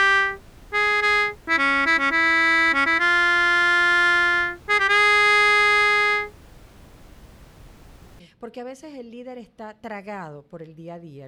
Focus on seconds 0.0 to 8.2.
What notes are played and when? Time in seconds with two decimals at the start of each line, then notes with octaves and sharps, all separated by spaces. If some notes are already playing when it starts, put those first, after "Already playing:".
Already playing: G4
0.73 G#4
1.02 G#4
1.49 E4
1.58 C#4
1.86 E4
1.99 C#4
2.11 E4
2.74 C#4
2.86 E4
3.00 F4
4.69 G#4
4.79 G4
4.89 G#4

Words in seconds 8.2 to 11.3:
Porque a veces el líder está tragado por el día a día.